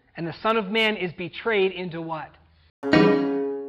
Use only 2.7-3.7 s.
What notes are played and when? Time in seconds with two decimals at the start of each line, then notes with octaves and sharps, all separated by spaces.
2.83 C#3
2.93 E3 G3 B3 D#4
3.03 C#3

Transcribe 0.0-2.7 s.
and the Son of Man is betrayed into what?